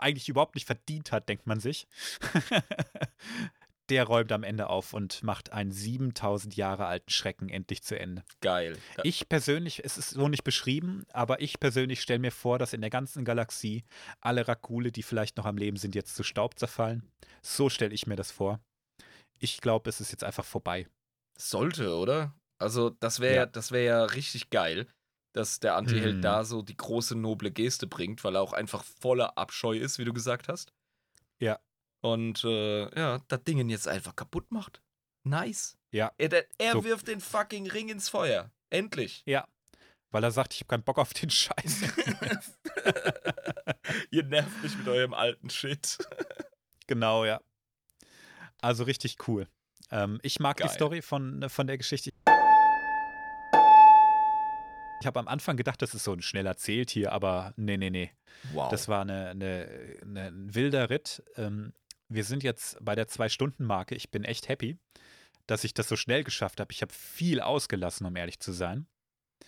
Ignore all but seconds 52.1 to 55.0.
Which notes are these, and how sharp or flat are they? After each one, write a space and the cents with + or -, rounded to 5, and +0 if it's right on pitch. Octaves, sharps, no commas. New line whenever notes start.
A5 -25
A5 -30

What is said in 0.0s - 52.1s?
eigentlich überhaupt nicht verdient hat, denkt man sich. der räumt am Ende auf und macht einen 7000 Jahre alten Schrecken endlich zu Ende. Geil. Ich persönlich, es ist so nicht beschrieben, aber ich persönlich stelle mir vor, dass in der ganzen Galaxie alle Rakule, die vielleicht noch am Leben sind, jetzt zu Staub zerfallen. So stelle ich mir das vor. Ich glaube, es ist jetzt einfach vorbei. Sollte, oder? Also, das wäre Ja. das ja richtig geil, dass der Antiheld Mhm. da so die große noble Geste bringt, weil er auch einfach voller Abscheu ist, wie du gesagt hast. Und äh, ja, das Ding jetzt einfach kaputt macht. Nice. Ja. Er, er So. wirft den fucking Ring ins Feuer. Endlich. Ja. Weil er sagt, ich habe keinen Bock auf den Scheiß. Ihr nervt mich mit eurem alten Shit. genau, ja. Also richtig cool. Ähm, ich mag Geil. die Story von, von der Geschichte.